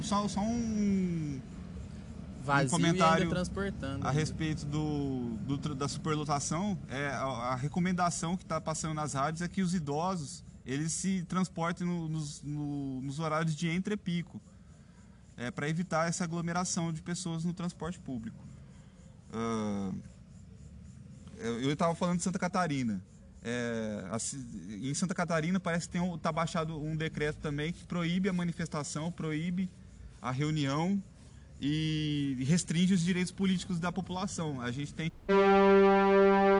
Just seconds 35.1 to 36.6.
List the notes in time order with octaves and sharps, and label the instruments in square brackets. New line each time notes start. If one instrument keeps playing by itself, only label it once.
[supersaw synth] G3